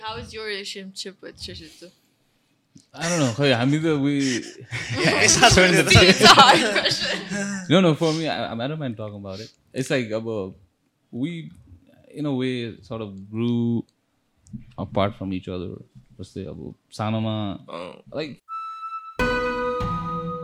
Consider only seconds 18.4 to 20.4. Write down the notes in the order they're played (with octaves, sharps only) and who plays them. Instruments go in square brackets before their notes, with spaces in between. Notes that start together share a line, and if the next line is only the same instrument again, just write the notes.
[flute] E6
[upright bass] B3 D#4 [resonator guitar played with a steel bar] B4 [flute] D#6
[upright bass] E3 F3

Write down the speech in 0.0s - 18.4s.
How is your relationship with Shishitsu? I हामी त it's like अब in a way sort of grew apart from each other जस्तै अब सानोमा like